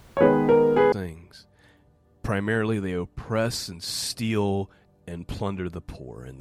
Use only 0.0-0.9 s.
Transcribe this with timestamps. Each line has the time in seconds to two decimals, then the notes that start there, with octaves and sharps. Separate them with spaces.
0.17 C#5
0.21 D#3 G#3 B3 G#4 B4
0.49 A#4
0.76 G#4 B4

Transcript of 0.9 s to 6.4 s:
things. Primarily, they oppress and steal and plunder the poor and